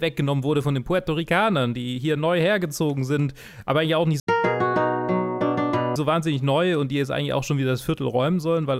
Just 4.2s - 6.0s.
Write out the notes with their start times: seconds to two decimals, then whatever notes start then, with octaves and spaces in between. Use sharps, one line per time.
4.28 A#4
4.44 B2 G#4
4.60 F#4
4.76 B2 D#4
5.09 F#3
5.41 B2 D4
5.57 D4
5.73 B2 B3